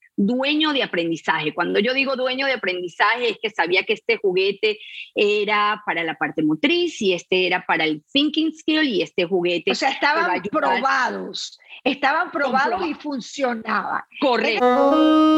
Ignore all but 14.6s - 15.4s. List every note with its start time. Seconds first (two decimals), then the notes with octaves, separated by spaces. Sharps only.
14.61 B3
14.76 C#4
14.92 D#4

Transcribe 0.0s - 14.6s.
dueño de aprendizaje. Cuando yo digo dueño de aprendizaje es que sabía que este juguete era para la parte motriz y este era para el thinking skill y este juguete... O sea, estaban probados, estaban probados y funcionaban. Correcto.